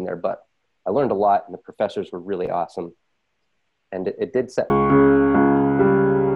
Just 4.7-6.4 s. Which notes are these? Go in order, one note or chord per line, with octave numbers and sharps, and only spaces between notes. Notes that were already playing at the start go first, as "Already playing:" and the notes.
Already playing: C#2 C#6
C#3
C#2
G3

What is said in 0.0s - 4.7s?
there, but I learned a lot, and the professors were really awesome, and it, it did set